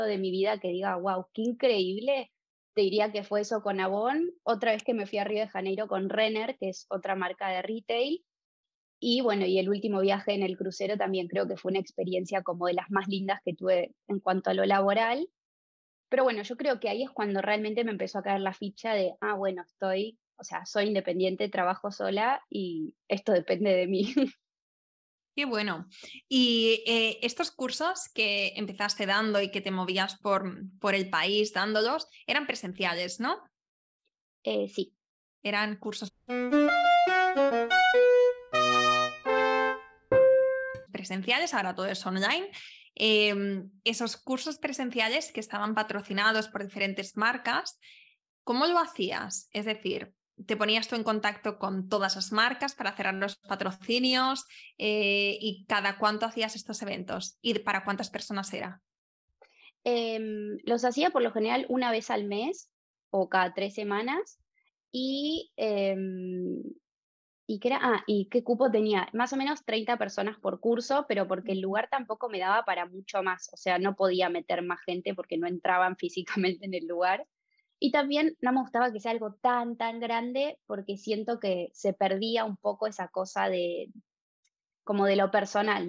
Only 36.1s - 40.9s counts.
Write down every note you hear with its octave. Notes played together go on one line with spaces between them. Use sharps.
B3
D4
F5
F5
F#4
C#4
A#3
F#5
B4
B2 D#5
C4 A4 C5
C5